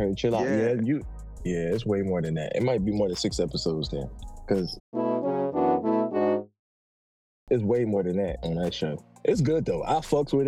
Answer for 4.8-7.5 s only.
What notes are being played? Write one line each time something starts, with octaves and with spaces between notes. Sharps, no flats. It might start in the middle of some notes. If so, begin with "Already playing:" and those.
B2 A3 E4
C#3 F#3 C#4
F#2 E3 B3 D4 F#4
B2 A3 E4
G#2 G#3 D4 F#4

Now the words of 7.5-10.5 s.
it's way more than that on that show. It's good though. I fucks with